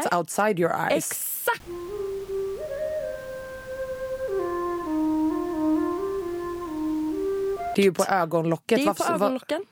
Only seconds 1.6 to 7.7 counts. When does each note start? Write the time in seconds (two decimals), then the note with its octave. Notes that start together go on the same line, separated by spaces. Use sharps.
1.66 F4
1.89 G#4
1.97 G4
2.27 G4
2.58 D#5
2.68 C#5
2.78 D#5
3.03 C5
4.28 G4
4.39 F4
4.85 D#4
5.31 F4
5.53 D#4
5.76 F4
5.98 G4
6.21 F4
6.67 D#4
7.12 G4
7.58 F5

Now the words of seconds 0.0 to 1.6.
it's outside your eyes? Exakt.